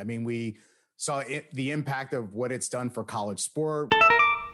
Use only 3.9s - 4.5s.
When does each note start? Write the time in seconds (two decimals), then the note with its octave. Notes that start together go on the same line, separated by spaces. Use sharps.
3.92 A4
4.01 E5
4.10 A#4
4.19 D6